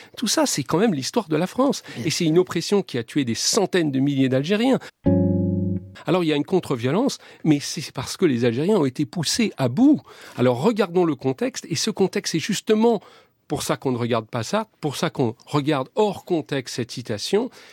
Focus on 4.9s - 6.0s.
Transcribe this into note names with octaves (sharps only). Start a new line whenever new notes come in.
G2 F3 C#4